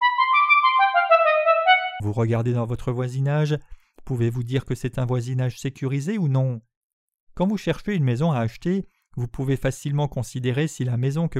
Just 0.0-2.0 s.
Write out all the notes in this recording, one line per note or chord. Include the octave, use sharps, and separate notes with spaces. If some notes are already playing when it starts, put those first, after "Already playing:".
B5
C6
D6
D6
C6
G5
F5
E5
D#5
E5
F#5